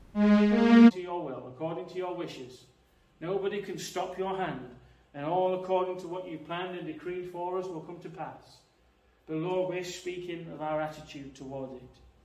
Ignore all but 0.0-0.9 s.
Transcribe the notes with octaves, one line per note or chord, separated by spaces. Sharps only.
G#3
A#3